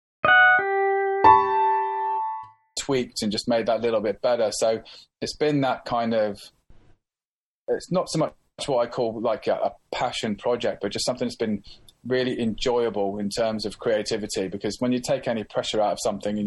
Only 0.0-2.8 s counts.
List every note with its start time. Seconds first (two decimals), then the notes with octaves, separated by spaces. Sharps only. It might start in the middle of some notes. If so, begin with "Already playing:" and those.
0.25 D#5 F#5
0.59 G4
1.24 A5 B5 C#6